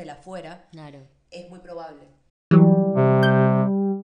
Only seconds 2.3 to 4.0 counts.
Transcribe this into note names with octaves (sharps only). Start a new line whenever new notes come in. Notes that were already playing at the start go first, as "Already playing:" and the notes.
E3 F#3 G3
C3
G6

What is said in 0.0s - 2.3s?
de la afuera Claro. es muy probable.